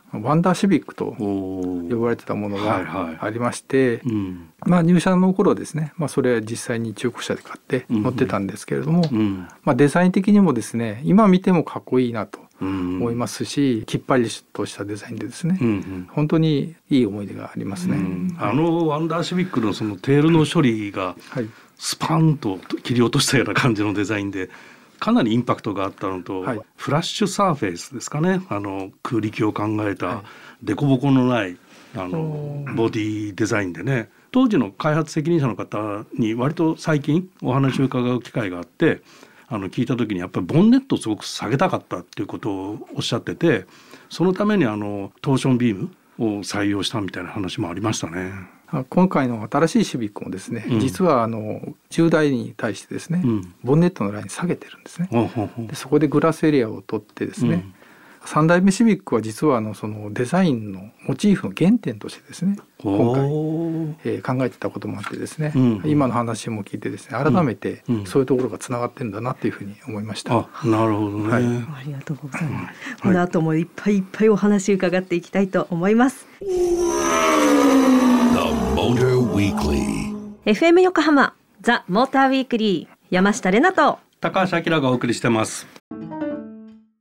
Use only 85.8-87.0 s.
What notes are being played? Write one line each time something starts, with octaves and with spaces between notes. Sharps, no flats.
A3
E3
D#4
D4
A3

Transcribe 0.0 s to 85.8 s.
ワンダーシビックと呼ばれてたものがありまして、はいはいうん、まあ入社の頃ですね、まあ、それは実際に中古車で買って乗ってたんですけれども、うん。うん、まあ、デザイン的にもですね今見てもかっこいいなと思いますし、きっぱりとしたデザインでですね、うんうん、本当にいい思い出がありますね。あのワンダーシビックのそのテールの処理がスパンと切り落としたような感じのデザインでかなりインパクトがあったのと、はい、フラッシュサーフェイスですかね。あの空力を考えた凸凹のないあのボディデザインでね。当時の開発責任者の方に割と最近お話を伺う機会があってあの聞いた時にやっぱりボンネットをすごく下げたかったっていうことをおっしゃっててそのためにあのトーションビームを採用したみたいな話もありましたね。今回の新しいシビックもですね、うん、実はあの10台に対してですね、うん、ボンネットのライン下げてるんですね。でそこでグラスエリアを取ってですね、うん、3代目シビックは実はあのそのデザインのモチーフの原点としてですね今回、えー、考えてたこともあってですね、今の話も聞いてですね改めてそういうところがつながってるんだなっていうふうに思いました。なるほどね、はい、ありがとうございます。この後もいっぱいいっぱいお話伺っていきたいと思います。FM 横浜ザ・モーターウィークリー山下れなと。高橋明がお送りしてます。